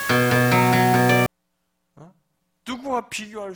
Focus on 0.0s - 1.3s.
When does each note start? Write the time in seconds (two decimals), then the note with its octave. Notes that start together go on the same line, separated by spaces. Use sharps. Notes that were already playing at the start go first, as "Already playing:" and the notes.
Already playing: C#5
0.09 B2
0.31 B2
0.51 F#3
0.73 F#3
0.94 B2
1.09 D5